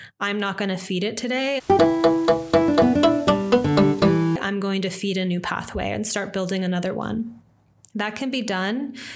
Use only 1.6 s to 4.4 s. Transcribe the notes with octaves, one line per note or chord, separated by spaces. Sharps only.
G4
E3 E4
E3
E3
E3 E4
D4
E3 B3
D4
E4
G3 D4
B3
D3
G3
E3 G3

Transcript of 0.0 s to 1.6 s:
I'm not going to feed it today.